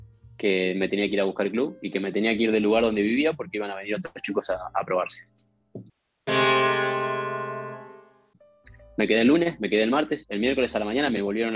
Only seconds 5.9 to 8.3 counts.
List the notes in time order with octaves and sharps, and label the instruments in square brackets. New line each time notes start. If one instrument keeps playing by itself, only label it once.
[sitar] C3 G#3 A3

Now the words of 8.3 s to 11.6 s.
Me quedé el lunes, me quedé el martes, el miércoles a la mañana me volvieron